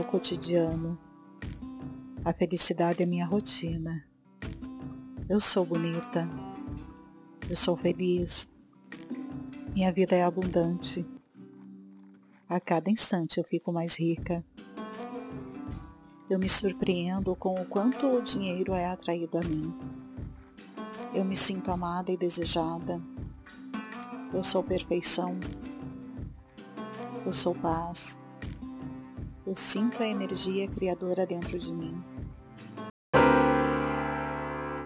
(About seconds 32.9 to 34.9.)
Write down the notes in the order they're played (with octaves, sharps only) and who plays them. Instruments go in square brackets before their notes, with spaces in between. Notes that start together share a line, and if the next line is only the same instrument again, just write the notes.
[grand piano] D2 C4 G4 A#4 B4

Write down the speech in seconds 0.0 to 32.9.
cotidiano. A felicidade é minha rotina. Eu sou bonita. Eu sou feliz. Minha vida é abundante. A cada instante eu fico mais rica. Eu me surpreendo com o quanto o dinheiro é atraído a mim. Eu me sinto amada e desejada. Eu sou perfeição. Eu sou paz. Eu sinto a energia criadora dentro de mim.